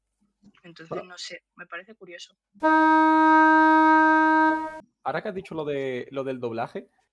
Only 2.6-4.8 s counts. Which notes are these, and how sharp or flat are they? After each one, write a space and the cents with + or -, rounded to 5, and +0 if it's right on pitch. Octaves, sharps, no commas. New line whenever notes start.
D#4 +20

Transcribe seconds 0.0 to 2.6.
Entonces, no sé, me parece curioso.